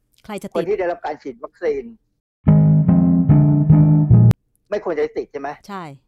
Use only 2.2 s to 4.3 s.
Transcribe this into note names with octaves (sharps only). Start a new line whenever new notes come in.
D#3 G#3 C4
F3 G#3 C4
D3 G#3 D4
D#3 G#3 D4
A#2 F3 G#3